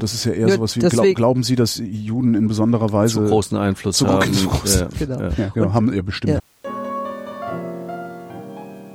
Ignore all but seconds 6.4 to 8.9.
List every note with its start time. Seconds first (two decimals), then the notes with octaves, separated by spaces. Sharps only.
6.64 B2 G#3 C#4 C#5
6.84 C#5
7.05 D5
7.26 D5
7.42 F5
7.47 C3 F3 A#3 C#4 E5
7.88 F5
8.29 C3 D#3 G3 A#3 C#4 G5
8.57 G#5